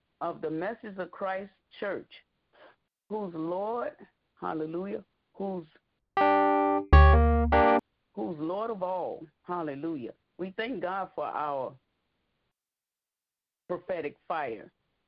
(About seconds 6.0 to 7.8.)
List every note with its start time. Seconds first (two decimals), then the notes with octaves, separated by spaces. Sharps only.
6.17 D4 G4
6.93 D2 G4 C#5
7.13 A#3
7.52 A#3 D4 G4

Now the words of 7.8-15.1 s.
who's Lord of all. Hallelujah. We thank God for our prophetic fire.